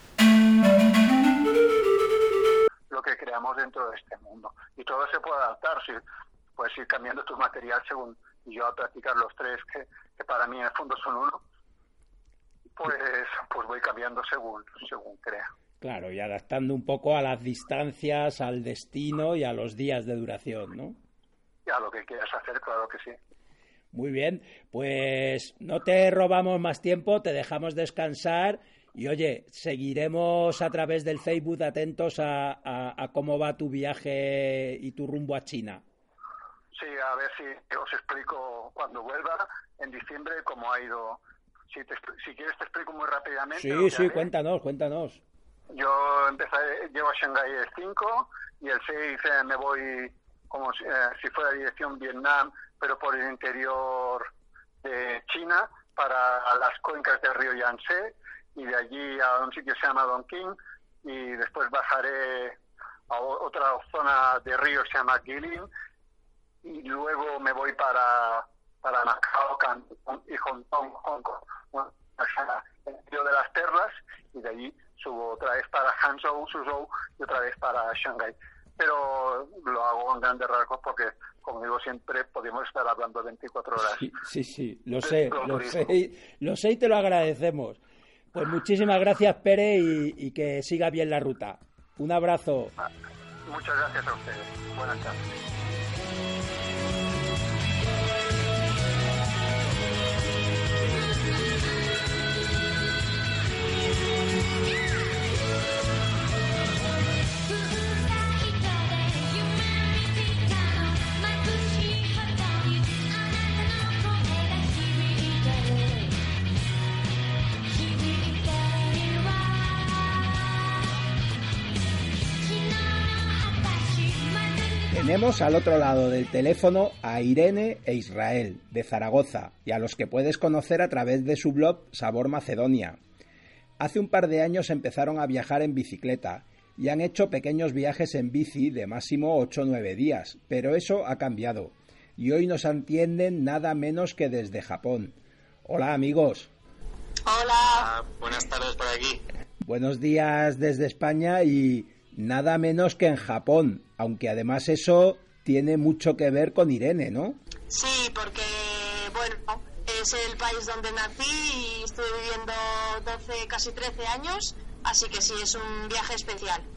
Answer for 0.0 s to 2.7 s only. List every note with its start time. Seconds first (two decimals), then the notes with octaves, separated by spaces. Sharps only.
0.19 A3
0.64 G3
0.79 A3
0.94 A3
1.09 C4
1.23 D4
1.44 A4
1.54 A#4
1.68 A4
1.83 G4
1.98 A4
2.09 A4
2.21 A4
2.32 G4
2.43 A4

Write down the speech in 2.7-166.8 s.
lo que creamos dentro de este mundo. Y todo se puede adaptar, si puedes ir cambiando tu material según yo a practicar los tres que, para mí en el fondo son uno, pues, pues voy cambiando según, según crea. Claro, y adaptando un poco a las distancias, al destino y a los días de duración, ¿no? Y a lo que quieras hacer, claro que sí. Muy bien, pues no te robamos más tiempo, te dejamos descansar y oye, seguiremos a través del Facebook atentos a, cómo va tu viaje y tu rumbo a China. Sí, a ver si os explico cuando vuelva en diciembre cómo ha ido. Si, si quieres te explico muy rápidamente. Sí, sí, cuéntanos, cuéntanos. Yo empecé, llego a Shanghái el 5 y el 6 me voy como si, eh, si fuera dirección Vietnam, pero por el interior de China para las cuencas del río Yangtze y de allí a un sitio que se llama King y después bajaré a otra zona de río que se llama Guilin y luego me voy para, para Macao y Hong Kong, Hong Kong, el río de las perlas y de allí subo otra vez para Hangzhou, Suzhou y otra vez para Shanghai. Pero lo hago en grandes rasgos porque, como digo siempre, podemos estar hablando 24 horas. Sí, sí, sí lo sé, lo sé, lo sé y te lo agradecemos. Pues muchísimas gracias, Pere, y, que siga bien la ruta. Un abrazo. Muchas gracias a ustedes. Buenas tardes. Tenemos al otro lado del teléfono a Irene e Israel, de Zaragoza, y a los que puedes conocer a través de su blog Sabor Macedonia. Hace un par de años empezaron a viajar en bicicleta y han hecho pequeños viajes en bici de máximo 8 o 9 días, pero eso ha cambiado y hoy nos atienden nada menos que desde Japón. Hola amigos. Hola. Ah, buenas tardes por aquí. Buenos días desde España y nada menos que en Japón, aunque además eso tiene mucho que ver con Irene, ¿no? Sí, porque, bueno, es el país donde nací y estuve viviendo 12, casi 13 años, así que sí, es un viaje especial.